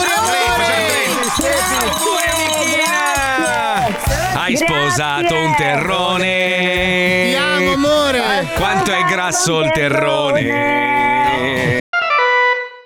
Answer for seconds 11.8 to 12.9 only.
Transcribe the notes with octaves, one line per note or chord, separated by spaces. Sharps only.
F5
E5
D5
B4